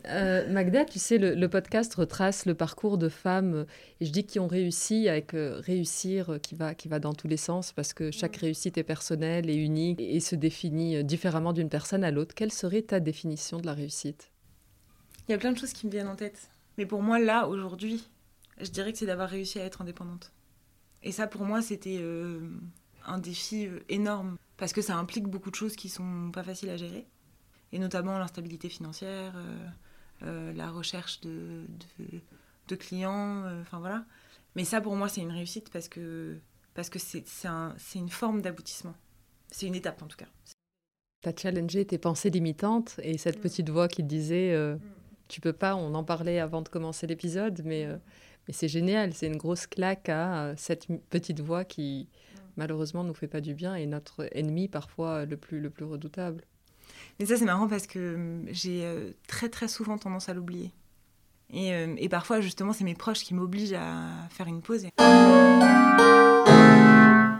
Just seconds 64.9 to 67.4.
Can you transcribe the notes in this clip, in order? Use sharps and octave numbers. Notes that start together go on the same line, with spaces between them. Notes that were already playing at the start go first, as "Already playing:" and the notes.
F#3 A#3 B3 D4 G#4 G#5
C#5
G#3 C#4 G4 F#5
A#4 F#5 C6
C3 D#3 A3 G#4